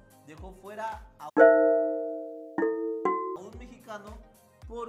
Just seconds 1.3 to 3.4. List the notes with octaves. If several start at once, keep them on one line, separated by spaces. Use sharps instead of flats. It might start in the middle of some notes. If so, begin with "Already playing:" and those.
D#4 A#4 C5 E5
E4 A4
F#4